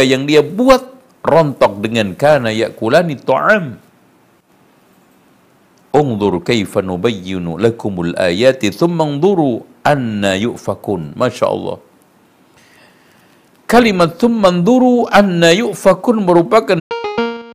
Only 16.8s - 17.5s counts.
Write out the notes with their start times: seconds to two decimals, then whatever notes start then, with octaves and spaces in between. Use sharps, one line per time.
16.91 A#4
17.04 G#4
17.18 A#3 A#4